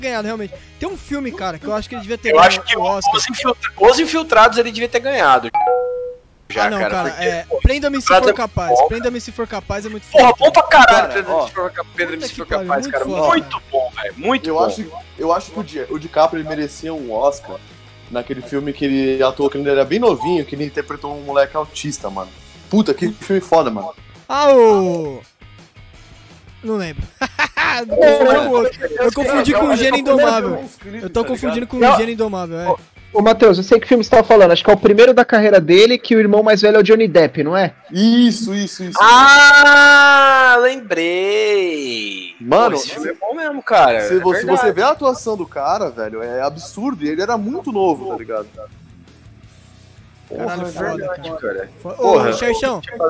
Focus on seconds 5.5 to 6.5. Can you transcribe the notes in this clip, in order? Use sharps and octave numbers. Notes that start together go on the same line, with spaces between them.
G#5
F#5
B4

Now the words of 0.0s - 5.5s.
ganhado, realmente. Tem um filme, cara, que eu acho que ele devia ter Eu ganhado acho que o Oscar. os, infiltra- os infiltrados ele devia ter ganhado